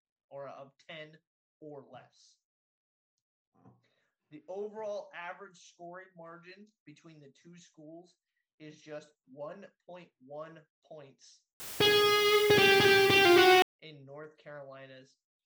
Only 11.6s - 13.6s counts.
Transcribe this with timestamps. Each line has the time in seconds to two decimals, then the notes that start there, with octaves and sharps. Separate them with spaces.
11.81 G#4
12.50 G#4
12.58 G4
12.80 G#4
12.85 G4
13.10 G4
13.25 F4
13.36 F#4